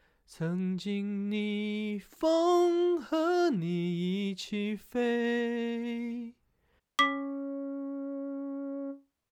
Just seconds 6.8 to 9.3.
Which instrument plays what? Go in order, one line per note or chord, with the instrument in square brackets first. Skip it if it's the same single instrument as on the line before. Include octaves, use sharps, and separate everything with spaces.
[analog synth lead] C#4 [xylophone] D6 B6